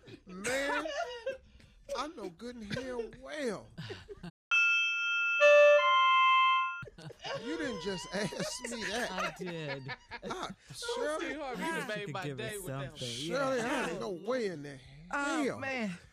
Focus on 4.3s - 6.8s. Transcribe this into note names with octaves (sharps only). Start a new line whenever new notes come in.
F6 E7
D5 E7
C6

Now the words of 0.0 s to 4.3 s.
Man, I know good and hell well.